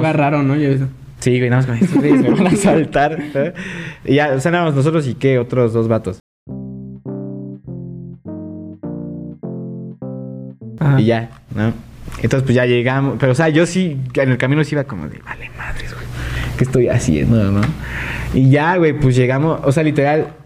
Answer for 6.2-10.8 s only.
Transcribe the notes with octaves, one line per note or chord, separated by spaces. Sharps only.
C2 C3 G3
C3 G3 D4
C2 C3 F3
G2 F3 A3 D#4
F2 D3 F3 A#3 D4
C3 F3 A3
C3 G3 C4
A#2 A3